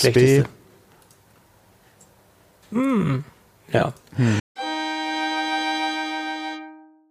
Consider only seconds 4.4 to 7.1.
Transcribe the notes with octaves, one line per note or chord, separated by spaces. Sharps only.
D#4 G5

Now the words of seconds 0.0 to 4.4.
Schlechteste. Hm. Ja.